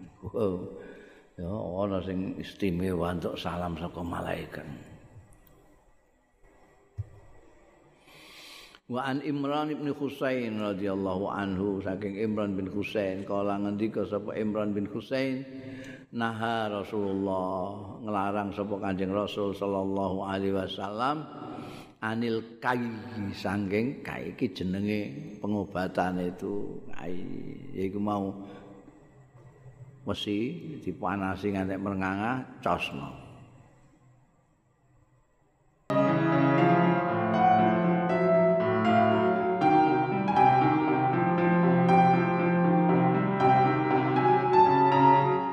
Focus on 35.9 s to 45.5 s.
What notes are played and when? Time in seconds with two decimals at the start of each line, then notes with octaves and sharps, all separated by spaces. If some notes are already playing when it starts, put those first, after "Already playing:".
Already playing: C#3 G3 D#5
36.07 E3
36.32 C#3
36.58 F3 F5
36.84 F3
37.08 A2
37.34 A2 F#5
37.59 F3
37.84 F3
38.09 F#3 E5
38.34 F#3
38.60 A2
38.85 A2 F5
39.11 F#3
39.36 F#3
39.61 D#3 G5
39.87 C3
40.12 G3
40.28 G#5
40.36 C3 G5
40.61 D#3
40.88 C3
41.13 F3
41.38 F3
41.63 C3
41.89 C3 G5
42.13 F3
42.39 F3
42.64 D#3
42.89 C3
43.14 G3
43.40 C3 G5
43.65 D#3
43.91 C3
44.16 F#3 G#5
44.41 F#3
44.53 A5
44.66 C#3
44.91 C#3 A#5
45.16 F#3